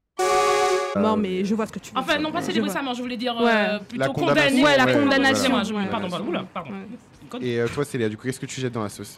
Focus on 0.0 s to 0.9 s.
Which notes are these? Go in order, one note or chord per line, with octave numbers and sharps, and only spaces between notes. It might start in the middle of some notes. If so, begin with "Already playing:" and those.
F#4 G#4 C#5 D6